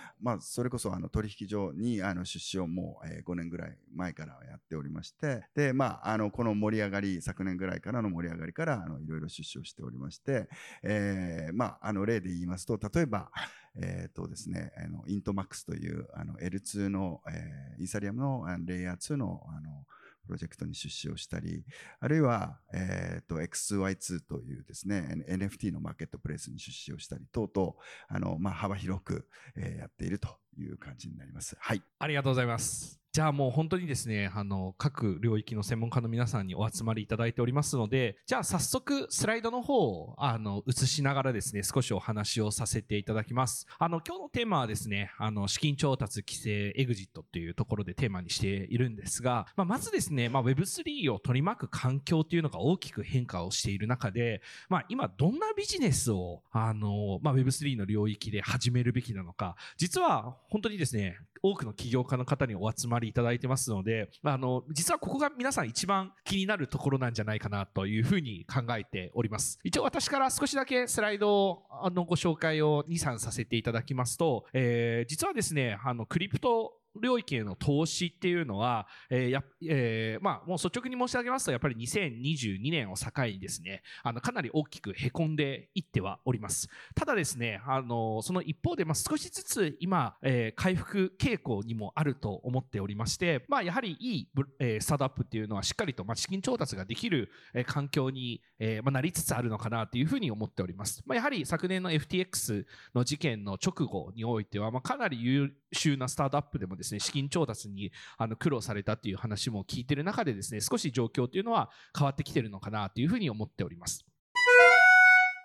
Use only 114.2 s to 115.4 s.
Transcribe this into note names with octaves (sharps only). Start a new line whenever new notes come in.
B5
B4
F5
F#5